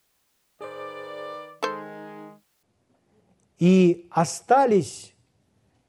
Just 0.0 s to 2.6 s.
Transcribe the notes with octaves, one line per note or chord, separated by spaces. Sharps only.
D#3 G#4 B4 C5 D5
D#3 G#3 D#4 A4 C5